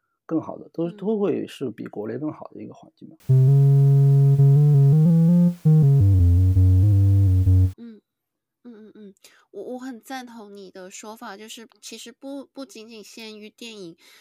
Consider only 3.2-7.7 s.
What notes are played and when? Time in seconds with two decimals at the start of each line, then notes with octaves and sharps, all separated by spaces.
3.29 C3
3.48 C#3
4.38 C#3
4.56 D3
4.74 C#3
4.93 D#3
5.06 F3
5.10 E3
5.28 F3
5.65 D#3
5.82 C#3
6.00 G2
6.14 F#2
6.19 F2
6.37 F#2
6.55 F#2
6.83 G#2
6.92 G2
7.27 F#2
7.46 F#2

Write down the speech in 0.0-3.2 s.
更好的，都都会是比国内更好的一个环境吧。